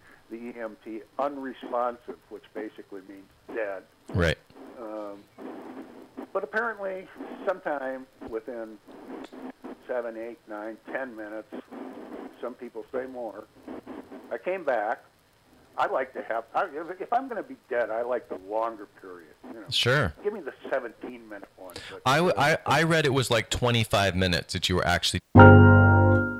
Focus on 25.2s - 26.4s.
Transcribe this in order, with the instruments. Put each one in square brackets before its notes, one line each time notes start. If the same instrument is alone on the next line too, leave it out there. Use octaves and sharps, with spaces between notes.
[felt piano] G1 G#4 C5 G5 A#5 F6